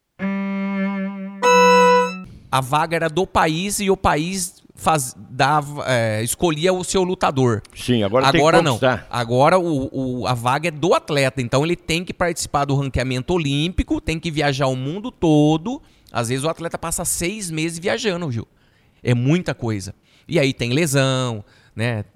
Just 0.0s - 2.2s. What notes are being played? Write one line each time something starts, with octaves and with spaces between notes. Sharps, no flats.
G3
F#3 B4 E6